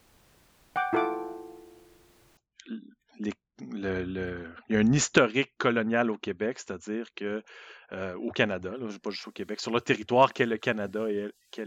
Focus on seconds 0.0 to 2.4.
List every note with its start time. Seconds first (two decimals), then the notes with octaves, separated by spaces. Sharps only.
0.76 F#5 G5 D6
0.93 E4 F4 A4 F#5 D6